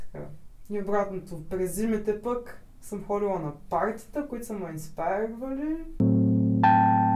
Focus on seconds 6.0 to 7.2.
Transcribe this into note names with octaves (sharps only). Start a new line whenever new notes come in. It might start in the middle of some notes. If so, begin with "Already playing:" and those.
Already playing: A2 F#3 A3 C4
G5 A5